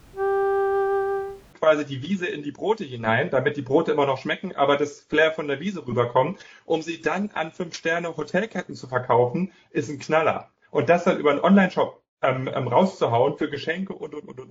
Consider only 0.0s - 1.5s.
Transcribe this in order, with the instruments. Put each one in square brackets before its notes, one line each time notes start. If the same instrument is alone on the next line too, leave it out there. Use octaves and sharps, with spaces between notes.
[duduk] G4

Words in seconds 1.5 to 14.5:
quasi die Wiese in die Brote hinein, damit die Brote immer noch schmecken, aber das Flair von der Wiese rüberkommt, um sie dann an fünf Sterne Hotelketten zu verkaufen, ist ein Knaller. Und das dann über einen Online-Shop ähm, ähm, rauszuhauen für Geschenke und und und und